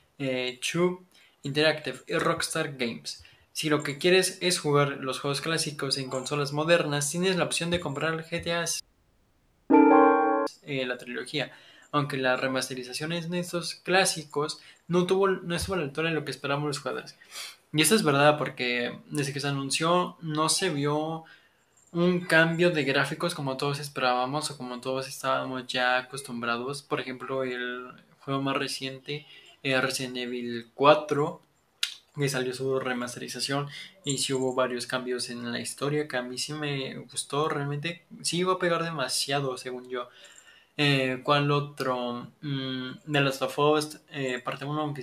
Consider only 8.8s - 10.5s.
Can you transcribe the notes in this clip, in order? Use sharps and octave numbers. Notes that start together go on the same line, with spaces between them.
C#4 D#4 A4 A#4 A5 D7
C#5 G5 C6 C#6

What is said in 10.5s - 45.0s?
eh, la trilogía, aunque la remasterización en estos clásicos no tuvo no estuvo a la altura de lo que esperamos los jugadores. Y esto es verdad porque desde que se anunció no se vio un cambio de gráficos como todos esperábamos o como todos estábamos ya acostumbrados. Por ejemplo, el juego más reciente, eh, Resident Evil 4, que salió su remasterización y sí hubo varios cambios en la historia que a mí sí me gustó realmente sí iba a pegar demasiado según yo eh, ¿cuál otro? Mm, The Last of Us eh, parte 1 aunque